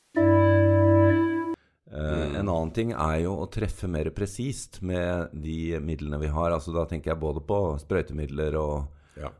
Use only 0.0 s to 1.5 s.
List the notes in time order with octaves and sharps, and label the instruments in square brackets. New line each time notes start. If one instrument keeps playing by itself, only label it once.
[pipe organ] G2 D5 [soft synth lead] E4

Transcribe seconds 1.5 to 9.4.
Eh, En annen ting er jo å treffe mer presist med de midlene vi har. Altså Da tenker jeg både på sprøytemidler og, Ja.